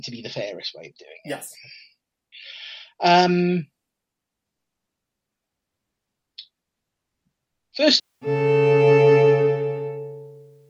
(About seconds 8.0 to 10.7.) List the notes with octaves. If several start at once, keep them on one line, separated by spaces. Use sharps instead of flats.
C#3 A4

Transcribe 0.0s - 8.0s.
to be the fairest way of doing it. Yes. Um, first